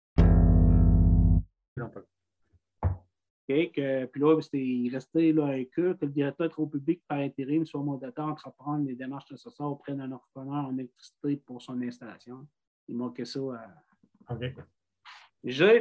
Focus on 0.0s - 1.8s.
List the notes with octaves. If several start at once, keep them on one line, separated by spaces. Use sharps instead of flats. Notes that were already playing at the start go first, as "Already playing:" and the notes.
G1 E2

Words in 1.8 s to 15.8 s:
dans pas. OK, que- puis là, il restait là, avec eux que le directeur trop public par intérim soit mandataire entreprendre les démarches nécessaires auprès d'un entrepreneur en électricité pour son installation. Il manquait ça à, OK. J'ai